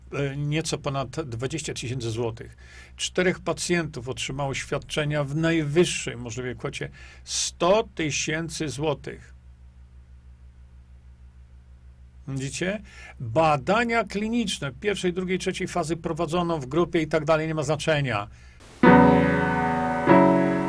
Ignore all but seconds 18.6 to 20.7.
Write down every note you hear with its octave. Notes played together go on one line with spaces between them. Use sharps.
E2 C#3 F#3 B3
C#3 F#3 E4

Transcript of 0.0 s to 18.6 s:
nieco ponad 20 tysięcy złotych. Czterech pacjentów otrzymało świadczenia w najwyższej możliwej kwocie 100 tysięcy złotych. Widzicie? Badania kliniczne pierwszej, drugiej, trzeciej fazy prowadzono w grupie i tak dalej, nie ma znaczenia.